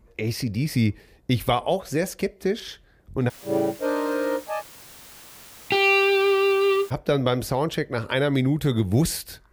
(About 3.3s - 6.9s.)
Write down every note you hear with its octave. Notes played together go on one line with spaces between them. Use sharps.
A2 C#3 G3
D4 D#4 A#4 C5 D#5
D5 D#5 G#5 A5
G4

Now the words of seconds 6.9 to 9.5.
habe dann beim Soundcheck nach einer Minute gewusst,